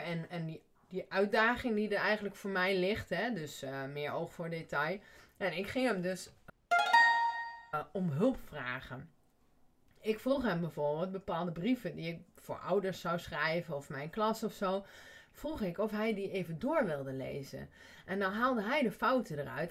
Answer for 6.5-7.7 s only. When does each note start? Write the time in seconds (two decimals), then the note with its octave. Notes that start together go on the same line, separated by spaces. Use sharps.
6.71 F5
6.79 G#5
6.86 F#5
6.93 A#5